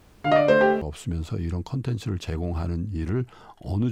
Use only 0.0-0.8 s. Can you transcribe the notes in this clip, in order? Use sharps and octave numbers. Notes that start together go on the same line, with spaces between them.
D3 F5
D#5
D5
A3 C5
G4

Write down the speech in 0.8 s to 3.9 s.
없으면서 이런 컨텐츠를 제공하는 일을 어느